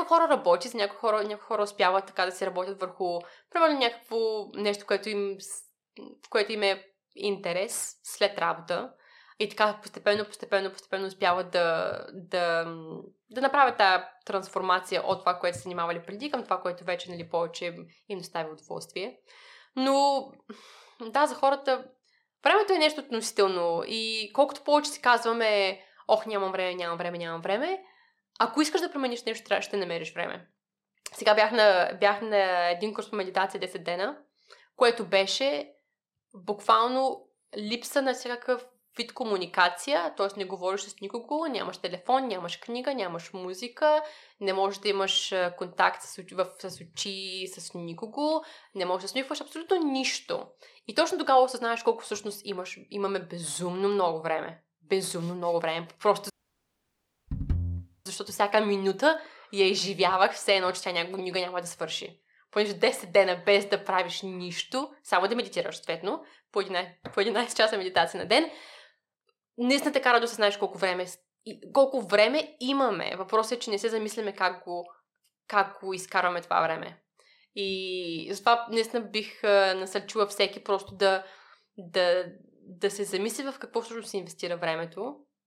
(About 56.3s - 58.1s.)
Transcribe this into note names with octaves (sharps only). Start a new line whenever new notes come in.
F#2
C#3
F2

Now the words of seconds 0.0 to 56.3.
хора работи, за някои хора, някои хора успяват така да си работят върху, примерно, някакво нещо, което им, което им е интерес след работа. И така постепенно, постепенно, постепенно успяват да, да, да направят тази трансформация от това, което са занимавали преди към това, което вече нали, повече им доставя удоволствие. Но да, за хората времето е нещо относително и колкото повече си казваме ох, нямам време, нямам време, нямам време, ако искаш да промениш нещо, ще намериш време. Сега бях на, бях на един курс по медитация 10 дена, което беше буквално липса на всякакъв вид комуникация, т.е. не говориш с никого, нямаш телефон, нямаш книга, нямаш музика, не можеш да имаш контакт с, в, с очи с никого, не можеш да снимаш абсолютно нищо. И точно тогава осъзнаеш колко всъщност имаш, имаме безумно много време. Безумно много време. Просто